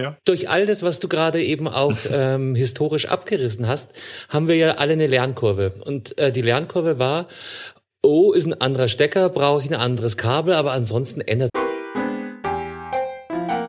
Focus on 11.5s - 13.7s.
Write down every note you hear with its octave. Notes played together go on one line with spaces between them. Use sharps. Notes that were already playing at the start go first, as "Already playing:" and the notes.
E4 G4 A#4 B4 C6 C#6
G#3 B3 C4 D4
E2 G4
C5 G5
F3 E4
A#3 F#5 G5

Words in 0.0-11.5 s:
ja. durch all das, was du gerade eben auch ähm, historisch abgerissen hast, haben wir ja alle eine Lernkurve. Und äh, die Lernkurve war, oh, ist ein anderer Stecker, brauche ich ein anderes Kabel, aber ansonsten ändert